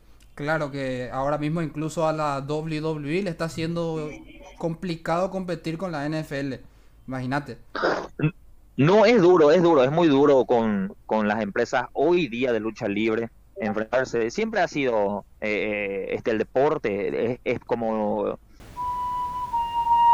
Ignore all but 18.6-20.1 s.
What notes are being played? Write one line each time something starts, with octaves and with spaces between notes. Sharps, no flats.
B5
A#5
A#5